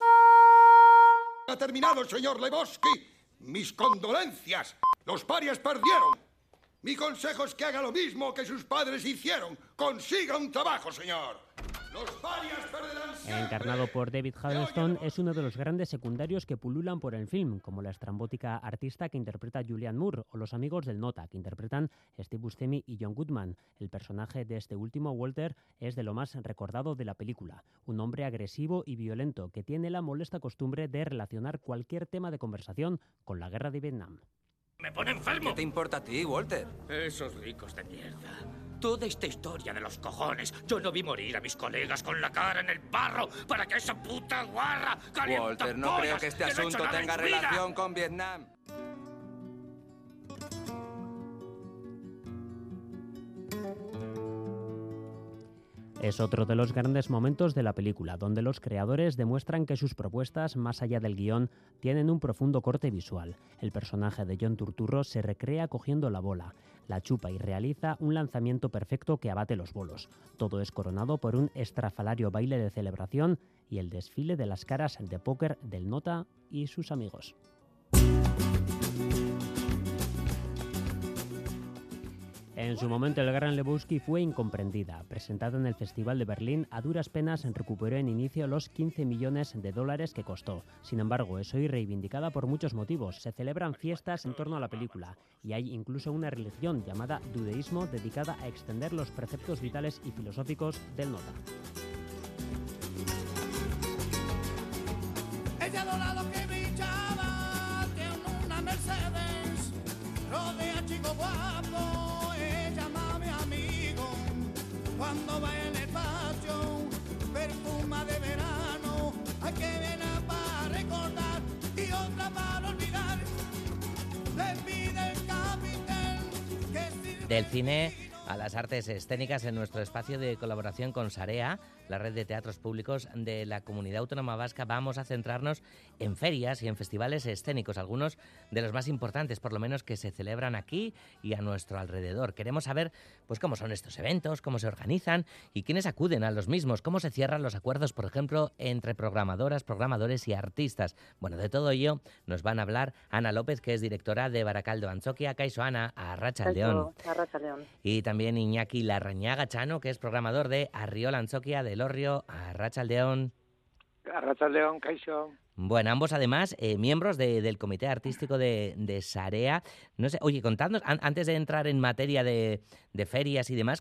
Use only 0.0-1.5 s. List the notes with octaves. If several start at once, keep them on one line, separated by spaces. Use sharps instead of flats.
A#4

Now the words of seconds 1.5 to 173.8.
ha terminado, señor Lebowski. Mis condolencias. Los parias perdieron. Mi consejo es que haga lo mismo que sus padres hicieron. Consiga un trabajo, señor. Los parias perderán siempre. Encarnado por David Huddleston, es uno de los grandes secundarios que pululan por el film, como la estrambótica artista que interpreta Julianne Moore o los amigos del Nota, que interpretan Steve Buscemi y John Goodman. El personaje de este último, Walter, es de lo más recordado de la película. Un hombre agresivo y violento que tiene la molesta costumbre de relacionar cualquier tema de conversación con la guerra de Vietnam. ¡Me pone enfermo! ¿Qué te importa a ti, Walter? Esos ricos de mierda. Toda esta historia de los cojones. Yo no vi morir a mis colegas con la cara en el barro para que esa puta guarra Walter, no creo que este no he hecho asunto tenga relación con Vietnam. Es otro de los grandes momentos de la película, donde los creadores demuestran que sus propuestas, más allá del guion, tienen un profundo corte visual. El personaje de John Turturro se recrea cogiendo la bola, la chupa y realiza un lanzamiento perfecto que abate los bolos. Todo es coronado por un estrafalario baile de celebración y el desfile de las caras de póker del Nota y sus amigos. En su momento, el Gran Lebowski fue incomprendida. Presentada en el Festival de Berlín, a duras penas recuperó en inicio los 15 millones de dólares que costó. Sin embargo, es hoy reivindicada por muchos motivos. Se celebran fiestas en torno a la película y hay incluso una religión llamada dudeísmo dedicada a extender los preceptos vitales y filosóficos del Nota. Del cine a las artes escénicas en nuestro espacio de colaboración con Sarea, la red de teatros públicos de la Comunidad Autónoma Vasca, vamos a centrarnos en ferias y en festivales escénicos, algunos de los más importantes, por lo menos que se celebran aquí y a nuestro alrededor. Queremos saber pues cómo son estos eventos, cómo se organizan y quiénes acuden a los mismos, cómo se cierran los acuerdos, por ejemplo, entre programadoras, programadores y artistas. Bueno, de todo ello nos van a hablar Ana López, que es directora de Baracaldo Anzoquia, Caiso Ana, a Racha León. Arratsaldeon. Y también Iñaki Larrañaga Chano, que es programador de Arriola Anzoquia del Orrio, a Rachaldeón. Arratsaldeon, Kaixo. Bueno, ambos además eh, miembros de- del Comité Artístico de, de Sarea. No sé, oye, contadnos, an- antes de entrar en materia de, de ferias y demás,